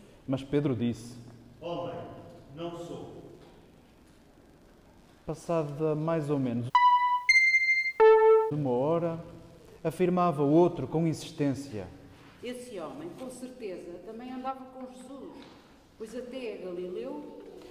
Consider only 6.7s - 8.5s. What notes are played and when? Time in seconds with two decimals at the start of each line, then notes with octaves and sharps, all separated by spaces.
6.75 B5
7.29 C7
8.00 A4